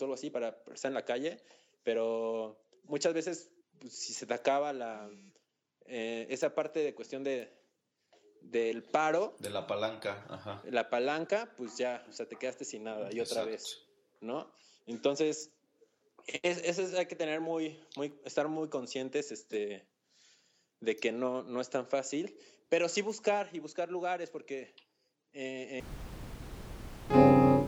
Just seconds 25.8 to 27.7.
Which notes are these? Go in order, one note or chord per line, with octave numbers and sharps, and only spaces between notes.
A#1 G2 C#3 C4 G#4